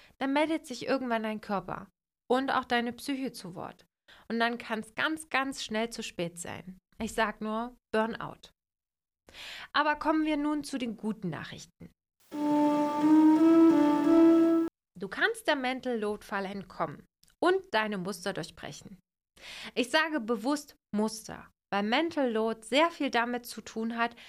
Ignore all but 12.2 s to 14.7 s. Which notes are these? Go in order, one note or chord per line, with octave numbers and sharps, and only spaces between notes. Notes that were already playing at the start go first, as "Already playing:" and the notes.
D4
D#4
E4
D4
E4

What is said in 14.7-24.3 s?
Du kannst der Mental Load Falle entkommen und deine Muster durchbrechen. Ich sage bewusst Muster, weil Mental Load sehr viel damit zu tun hat,